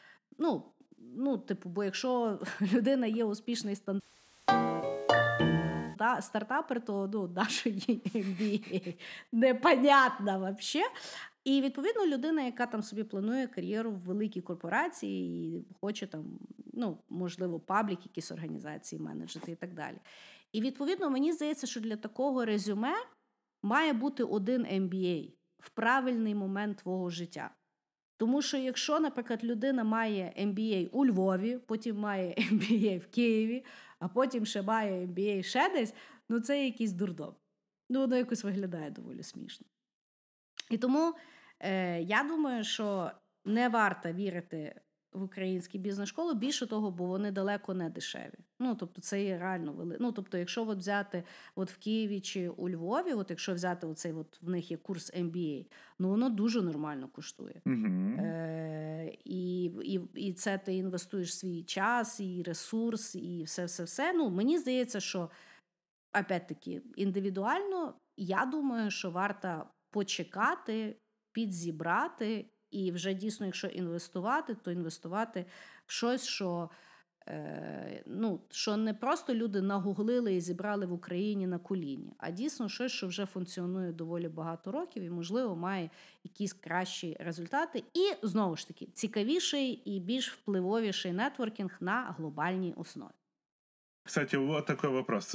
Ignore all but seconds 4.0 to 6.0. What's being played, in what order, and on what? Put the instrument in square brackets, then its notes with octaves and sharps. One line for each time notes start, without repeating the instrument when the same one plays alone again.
[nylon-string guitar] E3 A#3 C#4 [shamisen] G4
[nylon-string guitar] G#4 C#5
[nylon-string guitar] A#2 [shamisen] D5 [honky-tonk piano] F5 A6
[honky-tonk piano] D#2 E3 F#7 [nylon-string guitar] A#3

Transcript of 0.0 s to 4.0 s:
Ну, Ну, типу, бо якщо людина є успішний